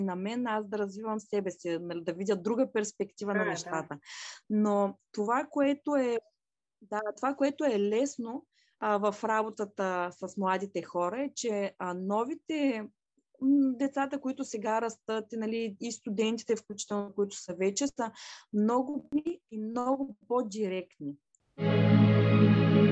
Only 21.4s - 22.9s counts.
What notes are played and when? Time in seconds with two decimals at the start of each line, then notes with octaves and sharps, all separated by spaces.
21.56 A2 E3 G#3 C#4 G#4